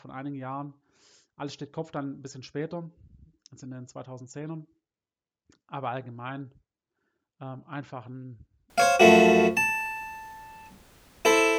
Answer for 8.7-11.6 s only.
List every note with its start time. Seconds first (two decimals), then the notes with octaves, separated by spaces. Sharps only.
8.78 C5 C#5 F5
9.00 F#2 F3 A3 F#4
9.57 A5
11.25 E4 A4 C5 E5